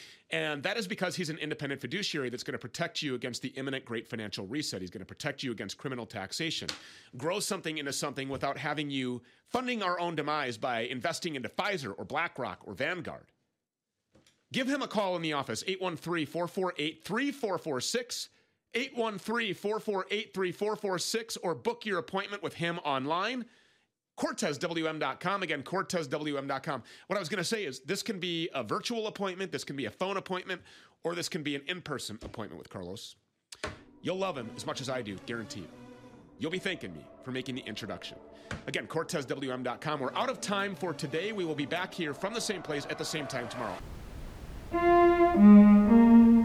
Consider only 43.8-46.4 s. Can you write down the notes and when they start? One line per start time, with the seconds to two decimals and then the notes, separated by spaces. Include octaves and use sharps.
44.75 F4
45.40 G#3
45.86 A#3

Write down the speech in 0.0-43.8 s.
And that is because he's an independent fiduciary that's going to protect you against the imminent great financial reset. He's going to protect you against criminal taxation, grow something into something without having you funding our own demise by investing into Pfizer or BlackRock or Vanguard. Give him a call in the office, 813 448 3446. 813 448 3446, or book your appointment with him online. CortezWM.com. Again, CortezWM.com. What I was going to say is this can be a virtual appointment, this can be a phone appointment, or this can be an in person appointment with Carlos. You'll love him as much as I do, guaranteed. You'll be thanking me for making the introduction. Again, CortezWM.com. We're out of time for today. We will be back here from the same place at the same time tomorrow.